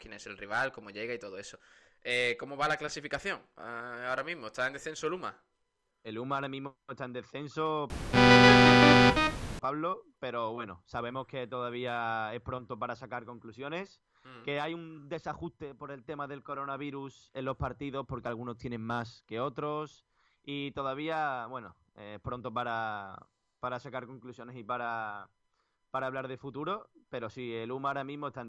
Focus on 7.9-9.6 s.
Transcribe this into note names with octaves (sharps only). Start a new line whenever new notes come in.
B2 G3 B3
B4
B4
G#4
D#4
D4
D#4